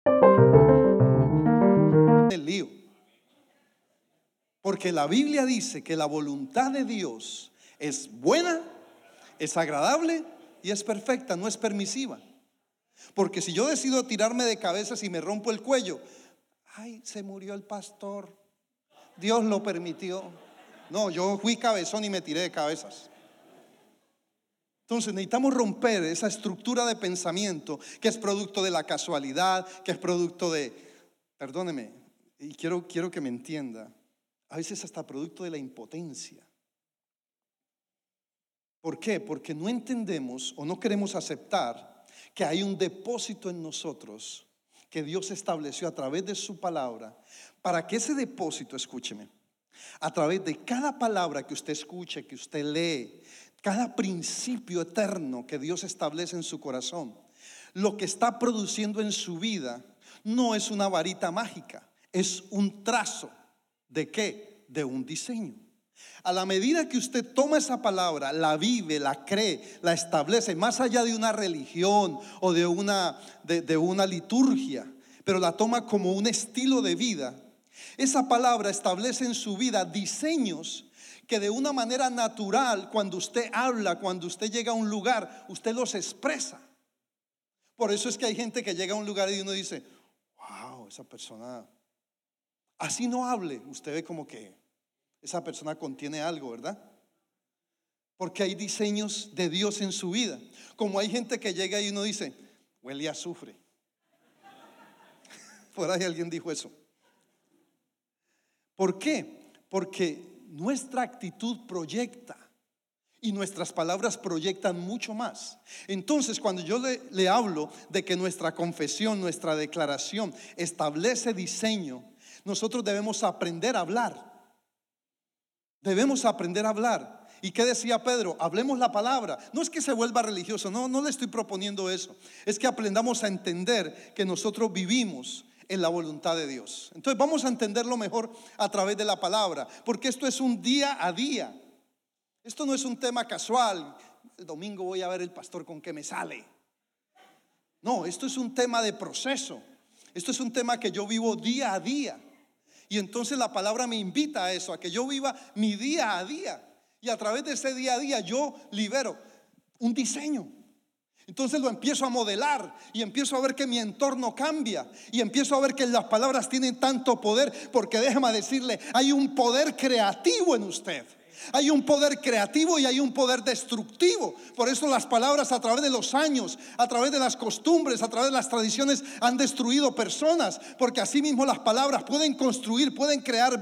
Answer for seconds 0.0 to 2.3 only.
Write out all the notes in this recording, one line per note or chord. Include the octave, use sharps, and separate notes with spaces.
C4 D5
G3 C5
C3 A#4
D2 A4
C4
G3
C3
D2
D#3
A#3
G3
D#3
D#3 A#4
A#3 A#4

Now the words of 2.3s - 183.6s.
el lío. Porque la Biblia dice que la voluntad de Dios es buena, es agradable y es perfecta, no es permisiva. Porque si yo decido tirarme de cabeza y me rompo el cuello, ay, se murió el pastor, Dios lo permitió. No, yo fui cabezón y me tiré de cabezas. Entonces necesitamos romper esa estructura de pensamiento que es producto de la casualidad, que es producto de, perdóneme, y quiero, quiero que me entienda, a veces hasta producto de la impotencia. ¿Por qué? Porque no entendemos o no queremos aceptar que hay un depósito en nosotros que Dios estableció a través de su palabra para que ese depósito, escúcheme, a través de cada palabra que usted escuche, que usted lee, cada principio eterno que Dios establece en su corazón, lo que está produciendo en su vida no es una varita mágica, es un trazo. ¿De qué? De un diseño. A la medida que usted toma esa palabra, la vive, la cree, la establece, más allá de una religión o de una, de, una liturgia, pero la toma como un estilo de vida, esa palabra establece en su vida diseños que de una manera natural, cuando usted habla, cuando usted llega a un lugar, usted los expresa. Por eso es que hay gente que llega a un lugar y uno dice, wow, esa persona, así no hable, usted ve como que esa persona contiene algo, ¿verdad? Porque hay diseños de Dios en su vida. Como hay gente que llega y uno dice, huele a azufre. Por ahí alguien dijo eso. ¿Por qué? Porque nuestra actitud proyecta y nuestras palabras proyectan mucho más. Entonces, cuando yo le, le, hablo de que nuestra confesión, nuestra declaración establece diseño, nosotros debemos aprender a hablar. Debemos aprender a hablar. ¿Y qué decía Pedro? Hablemos la palabra. No es que se vuelva religioso, no, no le estoy proponiendo eso. Es que aprendamos a entender que nosotros vivimos en la voluntad de Dios. Entonces vamos a entenderlo mejor a través de la palabra, porque esto es un día a día. Esto no es un tema casual. El domingo voy a ver el pastor con qué me sale. No, esto es un tema de proceso. Esto es un tema que yo vivo día a día. Y entonces la palabra me invita a eso, a que yo viva mi día a día. Y a través de ese día a día yo libero un diseño. Entonces lo empiezo a modelar y empiezo a ver que mi entorno cambia y empiezo a ver que las palabras tienen tanto poder porque déjame decirle, hay un poder creativo en usted. Hay un poder creativo y hay un poder destructivo. Por eso las palabras a través de los años, a través de las costumbres, a través de las tradiciones han destruido personas. Porque así mismo las palabras pueden construir, pueden crear